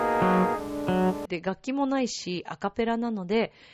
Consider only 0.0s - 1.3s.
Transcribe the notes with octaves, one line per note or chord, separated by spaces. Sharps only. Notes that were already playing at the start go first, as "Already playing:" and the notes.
Already playing: B2 A#3 D#4 G#4
F#3
D3 G#3 D4
F#3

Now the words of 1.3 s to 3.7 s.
で、楽器もないし、アカペラなので、